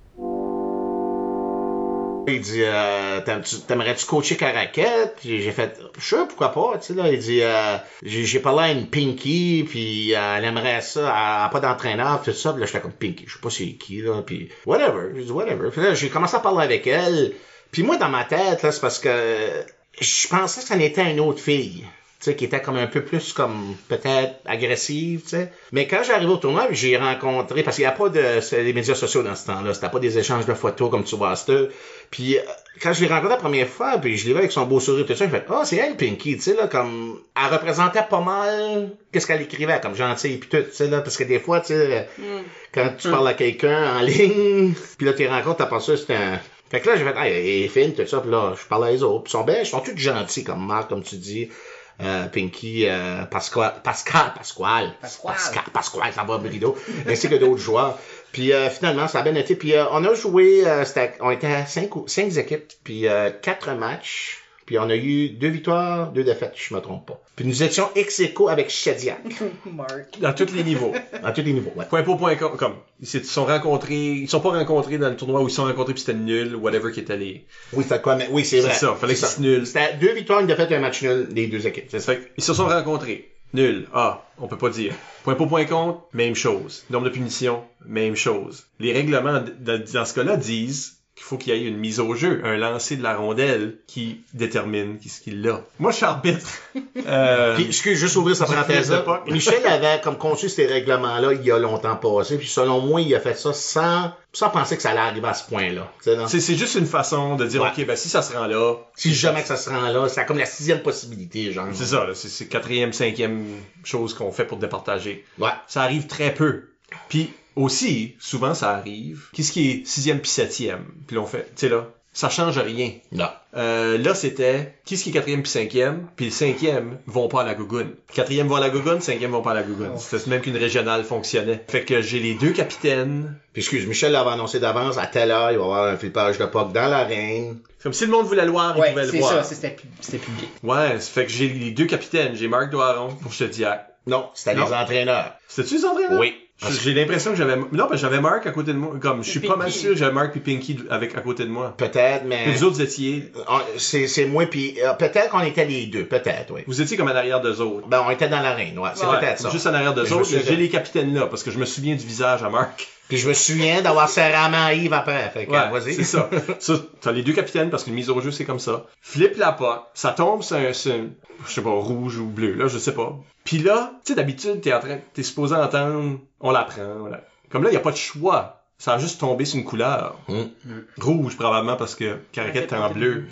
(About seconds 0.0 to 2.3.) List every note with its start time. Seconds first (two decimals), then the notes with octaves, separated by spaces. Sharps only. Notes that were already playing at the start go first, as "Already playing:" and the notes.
0.16 G3 B3 D4 F4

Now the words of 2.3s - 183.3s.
Il dit euh, T'aimerais-tu coacher Caracat? Puis j'ai fait Sure, pourquoi pas? Tu sais, là, il dit euh, J'ai parlé à une Pinky, puis euh, elle aimerait ça, elle pas d'entraîneur, tout ça. Puis là, j'étais comme Pinky, je sais pas c'est qui, là. Puis whatever. J'ai dit whatever. Puis là, j'ai commencé à parler avec elle. Puis moi, dans ma tête, là, c'est parce que je pensais que ça n'était une autre fille. Tu sais, qui était comme un peu plus comme peut-être agressive, tu sais. Mais quand j'arrive au tournoi, j'ai rencontré, parce qu'il n'y a pas de les médias sociaux dans ce temps-là, c'était pas des échanges de photos comme tu vois ça. Puis euh, quand je l'ai rencontré la première fois, puis je l'ai vu avec son beau sourire tout ça, j'ai fait Ah, c'est elle Pinky, tu sais là, comme elle représentait pas mal qu'est-ce qu'elle écrivait, comme gentille puis tout, tu sais là, parce que des fois, tu sais, quand tu parles à quelqu'un en ligne, puis là tu rencontres, t'as pas ça, c'est un fait que là, j'ai fait, ah, elle est fine, tout ça, puis là, je parle à les autres. Puis ils sont belles, ils sont tous gentils, comme Marc, comme tu dis. Euh, Pinky, euh, Pascal, Pascal, Pasquale, Pasquale. Pascal, Pasquale, ça va Brido, ainsi que d'autres joueurs. Puis euh, finalement, ça a bien été. Puis euh, on a joué, euh, c'était- on était à cinq, cinq équipes, puis euh, quatre matchs. Puis on a eu deux victoires, deux défaites, je me trompe pas. Puis nous étions ex aequo avec Shediac, Marc. Dans tous les niveaux. à tous les niveaux. Ouais. Point pour point com, comme. Ils se sont rencontrés, ils sont pas rencontrés dans le tournoi où ils se sont rencontrés puis c'était nul, whatever qui était les. Oui, c'était quoi, mais oui, c'est C'est vrai. ça, fallait que C'est c'est nul. C'était deux victoires, une défaite, un match nul des deux équipes. C'est ça. Fait qu'ils se sont rencontrés. Nul. Ah, on peut pas dire. Point pour point contre, même chose. Nombre de punitions, même chose. Les règlements dans ce cas-là disent qu'il faut qu'il y ait une mise au jeu, un lancer de la rondelle qui détermine qui ce qu'il a. Moi, je suis arbitre. Euh, Puis, excuse, juste ouvrir sa parenthèse. Michel avait comme conçu ces règlements-là il y a longtemps passé, puis selon moi, il a fait ça sans, sans penser que ça allait arriver à ce point-là. C'est juste une façon de dire, Ouais. ok, ben si ça se rend là, Si jamais que ça se rend là, c'est comme la sixième possibilité, genre. c'est ça, là, c'est c'est quatrième, cinquième chose qu'on fait pour départager. Ouais. Ça arrive très peu. Puis aussi, souvent ça arrive. Qu'est-ce qui est sixième puis septième? Puis là, on fait, tu sais là, ça change rien. Non. Euh, là, c'était qui ce qui est quatrième puis cinquième, puis le cinquième vont pas à la gougoune. Quatrième vont à la gougoune, cinquième vont pas à la gougoune. C'était même qu'une régionale fonctionnait. Fait que j'ai les deux capitaines. Puis excuse, Michel l'avait annoncé d'avance, à telle heure, il va y avoir un flippage de POC dans l'arène. Comme si le monde voulait le voir, il Ouais, pouvait le c'est voir. ça, c'était pu- c'était public. Ouais, ça fait que j'ai les deux capitaines. J'ai Marc Doiron pour Chediac. Non, c'était les entraîneurs. C'était-tu les entraîneurs? Oui. J'ai l'impression que j'avais, non, parce que j'avais Marc à côté de moi. Comme, je suis pas mal sûr que j'avais Marc puis Pinky avec, à côté de moi. Peut-être, mais... Et vous autres, vous étiez, On- C'est, c'est moi puis euh, peut-être qu'on était les deux, peut-être, oui. vous étiez comme en arrière d'eux autres. Ben, on était dans l'arène, ouais. C'est Ouais, peut-être ça. Juste en arrière d'eux autres, j'ai les capitaines là, parce que je me souviens du visage à Marc. Puis je me souviens d'avoir serré la main à Yves après. Fait que, Ouais, vas-y. c'est ça. ça. T'as les deux capitaines parce qu'une mise au jeu, c'est comme ça. Flip la pas, ça tombe sur un, sur un- je sais pas, rouge ou bleu, là, je sais pas. Puis là, tu sais, d'habitude, t'es en train, t'es supposé entendre, on la prend, on la- Comme là, y a pas de choix. Ça a juste tombé sur une couleur. Mm. Rouge, probablement, parce que Caraquette était en bleu.